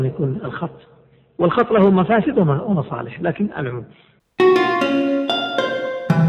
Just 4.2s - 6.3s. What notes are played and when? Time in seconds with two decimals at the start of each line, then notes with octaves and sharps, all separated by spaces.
4.40 F#4
4.56 F4
4.81 C#4
5.30 F5
5.58 C5
6.10 E3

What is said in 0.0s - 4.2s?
يكون الخط. والخط له مفاسد ومصالح لكن العموم.